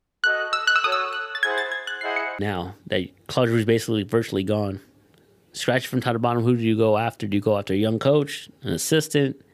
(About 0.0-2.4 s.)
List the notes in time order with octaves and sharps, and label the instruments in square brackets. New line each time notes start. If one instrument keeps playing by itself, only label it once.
[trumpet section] F#4 A4 D#5 [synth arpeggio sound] F#6
[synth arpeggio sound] E6
F#6
E6
[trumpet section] F#4 A4 C#5 F#5 [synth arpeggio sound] D#6
[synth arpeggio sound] E6
F#6
A6
[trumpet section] E4 G#4 C5 F#5 [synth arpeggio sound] G#6
[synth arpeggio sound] A6
G#6
F#6
[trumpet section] E4 G#4 C5 D#5 F#5 [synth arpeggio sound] C7
[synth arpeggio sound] C#7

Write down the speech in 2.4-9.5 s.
now that Claude Giroux is basically virtually gone. Scratch from top to bottom. Who do you go after? Do you go after a young coach, an assistant?